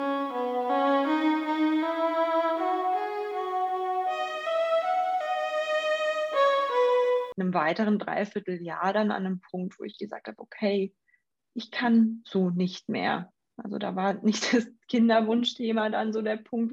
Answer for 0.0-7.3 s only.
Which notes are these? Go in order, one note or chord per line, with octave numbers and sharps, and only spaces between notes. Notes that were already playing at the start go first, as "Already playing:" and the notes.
Already playing: C#4
B3
C#4
D#4
D#4
E4
F#4
G#4
F#4
F#4
D#5
E5
F#5
D#5
C#5
B4